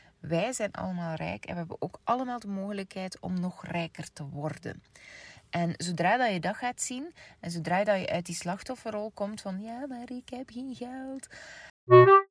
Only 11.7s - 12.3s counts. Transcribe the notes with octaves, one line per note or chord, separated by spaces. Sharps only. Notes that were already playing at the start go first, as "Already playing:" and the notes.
B2 F#4
G4